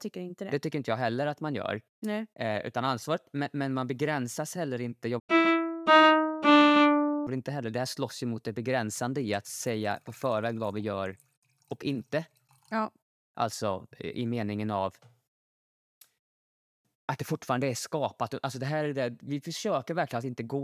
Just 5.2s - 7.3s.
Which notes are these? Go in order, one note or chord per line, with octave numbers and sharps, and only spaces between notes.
E4
D#4
D4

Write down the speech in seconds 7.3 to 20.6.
vill inte heller, det här slåss ju mot det begränsande i att säga på förväg vad vi gör och inte. Ja. Alltså i meningen av att det fortfarande är skapat. Alltså det här är det, vi försöker verkligen att inte gå